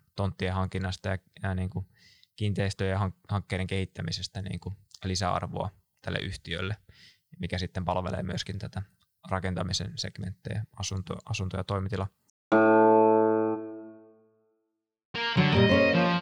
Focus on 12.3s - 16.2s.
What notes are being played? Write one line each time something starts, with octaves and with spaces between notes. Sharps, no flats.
A2
A#3
D3 F#3
A#2 G3 A#3 D#5
A#3 C#4 C5
F3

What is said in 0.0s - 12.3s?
tonttien hankinnasta ja, ja niin kuin kiinteistöjen hankkeiden kehittämisestä niin kuin lisäarvoa tälle yhtiölle, mikä sitten palvelee myöskin tätä rakentamisen segmenttejä, asunto, asunto- ja toimitila,